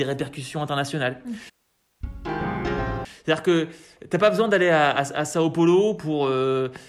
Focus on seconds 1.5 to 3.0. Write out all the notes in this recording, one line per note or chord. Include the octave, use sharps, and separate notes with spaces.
C#4
D#3 G#3 E4 F4 G4
B1 G#2 D3 F3 G3
C3 F#3 G3 C#4 F4 G#4
A1 E2 C5 E5 G5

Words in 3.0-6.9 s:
C'est-à-dire que t'as pas besoin d'aller à, à, à, Sao Paulo pour